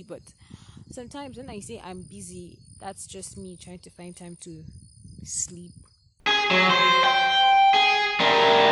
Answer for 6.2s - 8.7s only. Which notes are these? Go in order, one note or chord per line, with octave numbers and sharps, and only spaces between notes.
G#4
F#3
C5
G5
G#4
G3 A#4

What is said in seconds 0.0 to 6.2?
But sometimes when I say I'm busy, that's just me trying to find time to sleep,